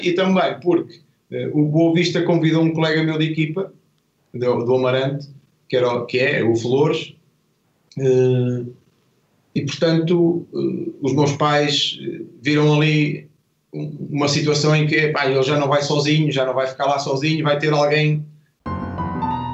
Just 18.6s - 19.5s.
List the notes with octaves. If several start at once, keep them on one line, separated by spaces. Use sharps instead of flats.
F#1 C6
F#1
E2 B5
B2
A5
A#5